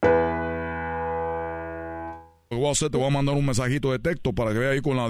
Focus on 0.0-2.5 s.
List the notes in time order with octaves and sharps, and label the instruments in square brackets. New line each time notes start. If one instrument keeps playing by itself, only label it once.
[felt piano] E2 B4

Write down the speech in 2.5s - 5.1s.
que voy a hacer, te voy a mandar un mensajito de texto para que veas ahí con la